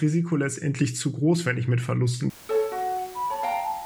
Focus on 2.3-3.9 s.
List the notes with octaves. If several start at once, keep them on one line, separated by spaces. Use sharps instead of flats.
A4 C#5 A5
F#4 F#5
B5
C#5 A5
F5 G5 A#5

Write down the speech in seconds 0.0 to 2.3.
Risiko letztendlich zu groß, wenn ich mit Verlusten